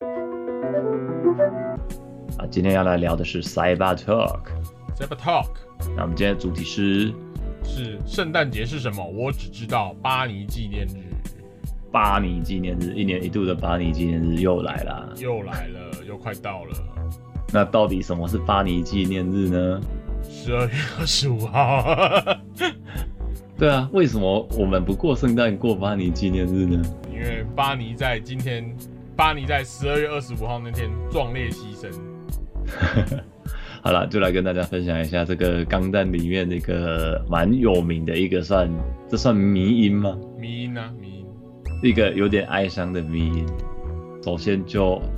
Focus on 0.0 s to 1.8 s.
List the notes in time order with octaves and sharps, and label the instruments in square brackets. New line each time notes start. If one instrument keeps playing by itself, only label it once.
[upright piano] B3 [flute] E5
[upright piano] F4
F4
B3
[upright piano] C3 [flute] E5
[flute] D5
[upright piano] C3
[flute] A4
[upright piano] C3
E3
[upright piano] B2 [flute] F4
[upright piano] C2 [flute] D5
[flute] E5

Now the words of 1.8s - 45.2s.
啊，今天要来聊的是 Cyber Talk。Cyber Talk。那我们今天的主题是是圣诞节是什么？我只知道巴尼纪念日。巴尼纪念日，一年一度的巴尼纪念日又来了，又来了，又快到了。那到底什么是巴尼纪念日呢？十二月二十五号。对啊，为什么我们不过圣诞，过巴尼纪念日呢？因为巴尼在今天。巴尼在十二月二十五号那天壮烈牺牲。好了，就来跟大家分享一下这个钢弹里面那个蛮有名的一个算，这算迷音吗？迷音啊，迷音，一个有点哀伤的迷音。首先就